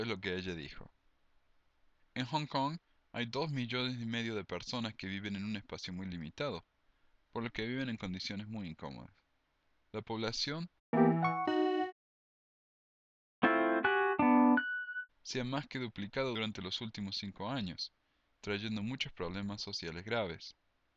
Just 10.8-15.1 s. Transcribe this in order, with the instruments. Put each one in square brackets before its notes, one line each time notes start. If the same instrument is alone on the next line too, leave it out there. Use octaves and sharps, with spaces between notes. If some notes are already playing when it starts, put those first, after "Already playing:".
[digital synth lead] E3 [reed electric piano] A#3 B3 G4
[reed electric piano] F#5 C#6
[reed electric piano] D#4 [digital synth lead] F#4
[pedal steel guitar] A3 C4 E4 F4
F#4 G4 G#5 F#6
B3 D4
F#6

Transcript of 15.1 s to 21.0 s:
se ha más que duplicado durante los últimos cinco años, trayendo muchos problemas sociales graves.